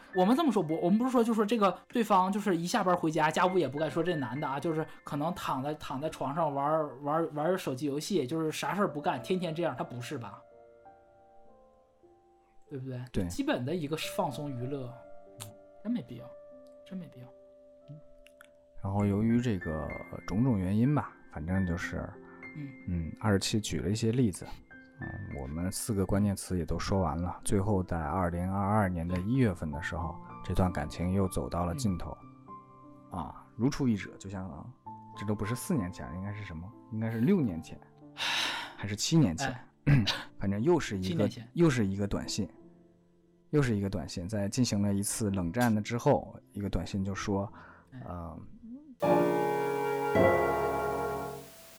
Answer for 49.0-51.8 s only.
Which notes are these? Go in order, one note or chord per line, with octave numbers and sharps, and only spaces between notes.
A#1 C#3 D4 F4 A#4 D5 G#5 A5
D1 F4 C5 E5